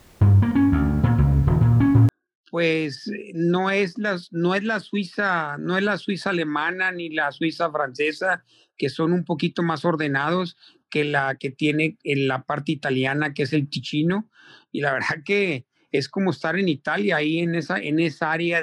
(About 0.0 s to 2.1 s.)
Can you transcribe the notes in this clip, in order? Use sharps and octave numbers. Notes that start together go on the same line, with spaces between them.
G2
A#3
C#4
D2
A#2
C#2
D#1
A#2
C#4
A2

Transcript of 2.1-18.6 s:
pues eh, no es la, no es la Suiza, no es la Suiza alemana ni la Suiza francesa, que son un poquito más ordenados que la que tiene en la parte italiana, que es el Ticino. Y la verdad que es como estar en Italia, ahí en esa, en esa área